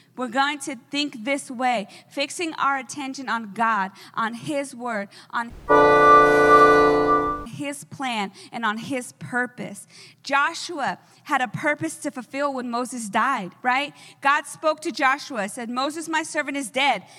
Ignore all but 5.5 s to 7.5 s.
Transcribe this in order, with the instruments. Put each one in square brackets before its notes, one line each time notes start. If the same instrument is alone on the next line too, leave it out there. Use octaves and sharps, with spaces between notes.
[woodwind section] F2 D3 B4 D6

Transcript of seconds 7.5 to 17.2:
His plan, and on His purpose. Joshua had a purpose to fulfill when Moses died, right? God spoke to Joshua, said, Moses, my servant, is dead.